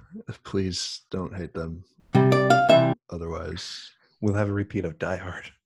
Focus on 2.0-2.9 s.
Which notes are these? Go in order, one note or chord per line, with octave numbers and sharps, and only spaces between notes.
C3 G3
D5
F5
C3 E3 G3 E5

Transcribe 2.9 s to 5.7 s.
Otherwise, we'll have a repeat of Die Hard.